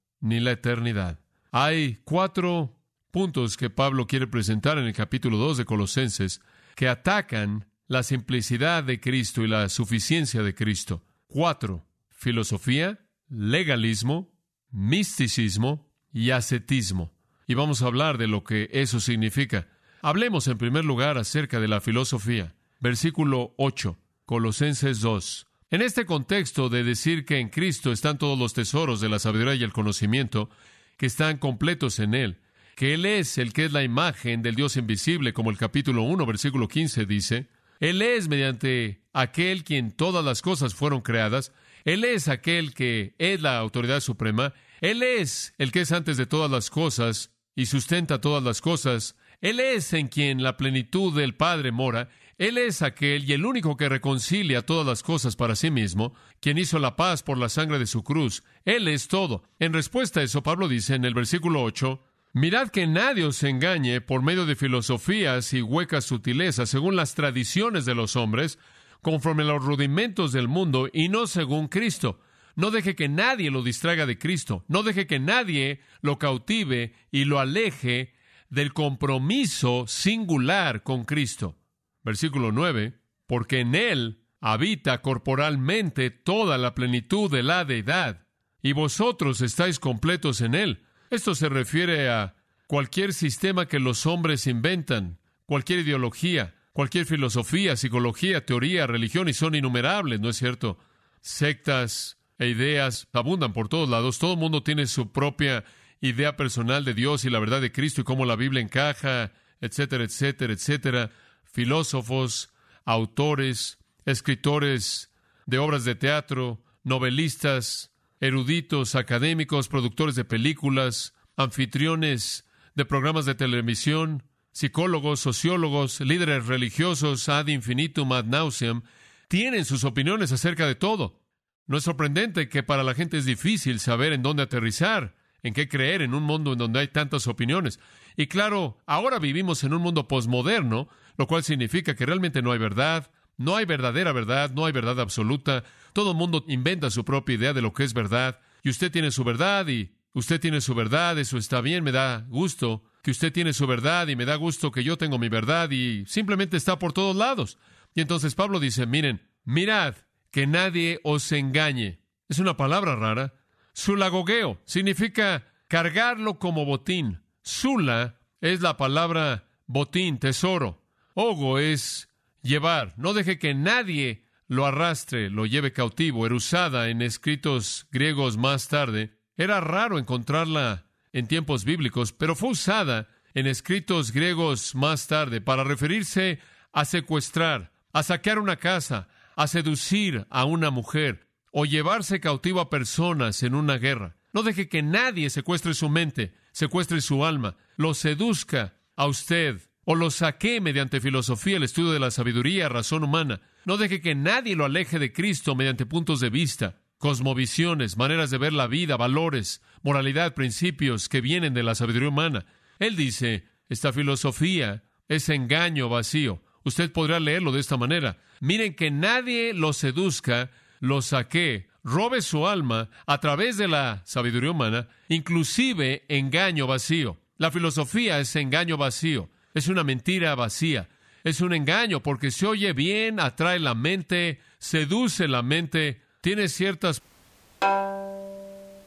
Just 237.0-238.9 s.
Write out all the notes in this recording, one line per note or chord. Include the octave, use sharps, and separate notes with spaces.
G3